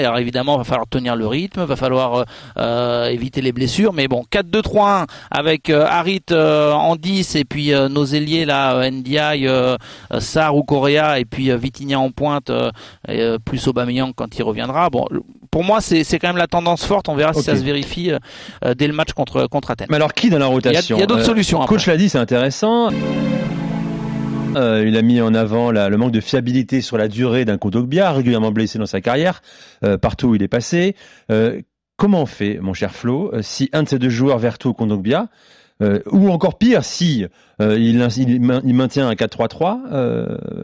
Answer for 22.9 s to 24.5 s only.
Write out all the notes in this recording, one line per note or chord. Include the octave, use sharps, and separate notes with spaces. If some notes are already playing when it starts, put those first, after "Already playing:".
Already playing: D3 F#3 A3 C#4 C5
C#3 E3 A3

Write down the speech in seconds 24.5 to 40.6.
Euh, il a mis en avant la- le manque de fiabilité sur la durée d'un Kondogbia, régulièrement blessé dans sa carrière, euh, partout où il est passé. Euh, comment on fait, mon cher Flo, euh, si un de ces deux joueurs, Verto ou Kondogbia, euh, ou encore pire, si euh, il, il il maintient un 4-3-3, euh,